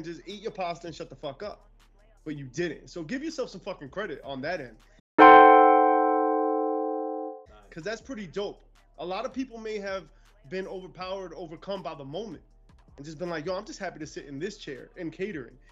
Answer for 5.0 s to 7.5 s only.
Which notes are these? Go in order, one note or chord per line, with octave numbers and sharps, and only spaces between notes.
D#4 A4 C5 F#5 G5 C6